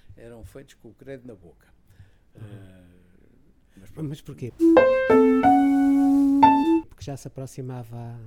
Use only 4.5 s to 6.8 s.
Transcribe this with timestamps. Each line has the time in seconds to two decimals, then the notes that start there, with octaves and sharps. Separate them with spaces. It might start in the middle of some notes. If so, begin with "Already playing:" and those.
4.60 E4
4.77 C5
5.10 C4 A4
5.43 C#4 F#5
6.43 A5
6.65 E4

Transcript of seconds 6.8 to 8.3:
Porque já se aproximava.